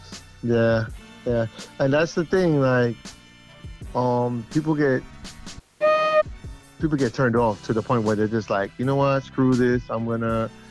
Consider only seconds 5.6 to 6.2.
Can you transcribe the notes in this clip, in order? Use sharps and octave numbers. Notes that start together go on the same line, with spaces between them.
D#5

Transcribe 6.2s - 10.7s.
people get turned off to the point where they're just like, you know what, screw this. I'm gonna